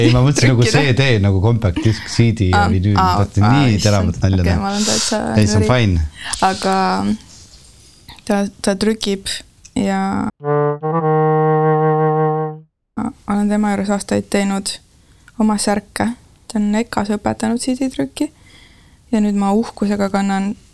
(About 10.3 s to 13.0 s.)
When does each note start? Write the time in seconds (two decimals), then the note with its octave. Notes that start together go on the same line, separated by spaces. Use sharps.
10.43 D3
10.83 D#3
10.93 E3
11.01 D#3